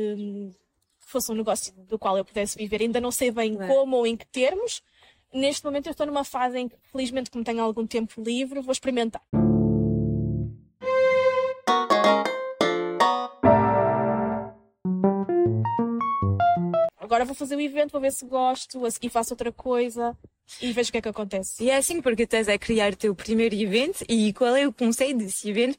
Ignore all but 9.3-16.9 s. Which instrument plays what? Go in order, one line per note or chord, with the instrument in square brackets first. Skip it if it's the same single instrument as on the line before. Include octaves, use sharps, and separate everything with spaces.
[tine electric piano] D2 A2 D3 F3 A3
[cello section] C5
[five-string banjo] B3 F#4 A#4
G#3 F#4 C#5
G#3 C#4 A#4
C5
F3 D4 A4
B3 C#5 A#5
[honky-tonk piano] C2 A2 D5 E5 A#5
[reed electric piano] F#3
G3
F4
A2
A#5
A#3
C#6
G2
F5
F3
E5